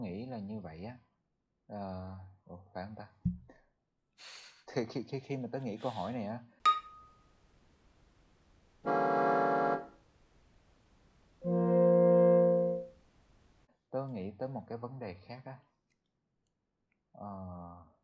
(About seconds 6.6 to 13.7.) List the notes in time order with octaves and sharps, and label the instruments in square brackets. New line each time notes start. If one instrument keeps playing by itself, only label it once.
[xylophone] D#6
[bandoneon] D3 E3 G3 A#3 C#4
[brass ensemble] F3 A#3 C5